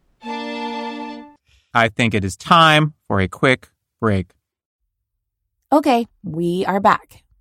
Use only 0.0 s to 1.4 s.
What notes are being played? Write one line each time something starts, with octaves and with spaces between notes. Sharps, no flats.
A#3 D4 A5